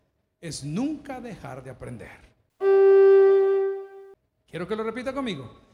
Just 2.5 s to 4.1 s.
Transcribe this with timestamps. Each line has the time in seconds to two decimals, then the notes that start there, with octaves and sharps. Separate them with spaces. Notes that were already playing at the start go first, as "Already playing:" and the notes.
2.62 G4